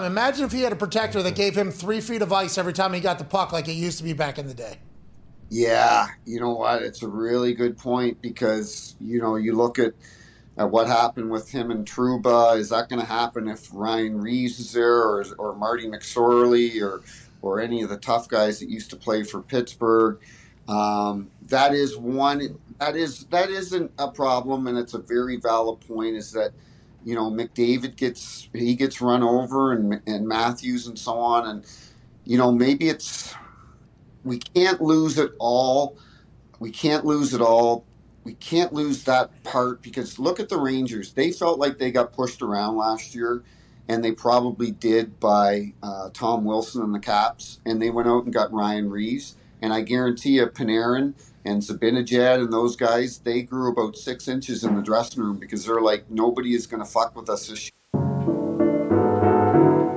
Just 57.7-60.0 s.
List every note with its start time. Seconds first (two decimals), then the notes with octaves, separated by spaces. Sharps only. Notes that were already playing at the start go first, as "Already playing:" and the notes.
57.94 F#2 C#3 G#3
58.26 E3 A3 D4
58.58 E3 A3 D4
58.90 G#2 G#3 B3 F#4 A4
59.21 G#2 G#3 B3 F#4 A4
59.53 D3 F#3 B3 E4